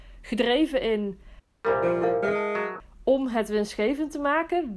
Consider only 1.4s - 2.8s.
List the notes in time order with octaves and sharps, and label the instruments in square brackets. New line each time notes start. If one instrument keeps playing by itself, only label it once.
[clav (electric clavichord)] C2 A#2 G3 [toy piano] A#4 B5
[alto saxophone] F3
[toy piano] E4 A#4 F5
[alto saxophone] G#3 [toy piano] B4 E5
[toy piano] A5
[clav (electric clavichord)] F#3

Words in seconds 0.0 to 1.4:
gedreven in